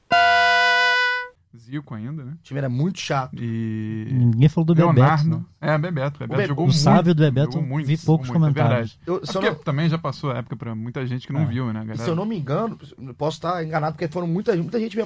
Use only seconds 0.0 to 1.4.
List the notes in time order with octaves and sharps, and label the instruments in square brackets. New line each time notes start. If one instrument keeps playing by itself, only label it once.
[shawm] B4 [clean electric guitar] F5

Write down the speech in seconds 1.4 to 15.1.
Zico ainda, né? O time era muito chato. E. Ninguém falou do Bebeto. Leonardo. né? É, Bebeto. Bebeto Be- jogou o muito. Sávio do Bebeto, jogou muito, vi poucos muito, é comentários. Eu, É eu porque não- também já passou a época pra muita gente que não É. viu, né, galera? se eu não me engano, eu posso estar enganado, porque foram muita, muita gente vinha